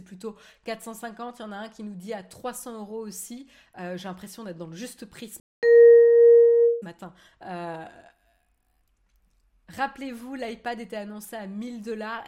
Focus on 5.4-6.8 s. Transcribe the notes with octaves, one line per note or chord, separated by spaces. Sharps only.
A#4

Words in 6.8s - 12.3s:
matin. Rappelez-vous, l'iPad était annoncé à 1000 dollars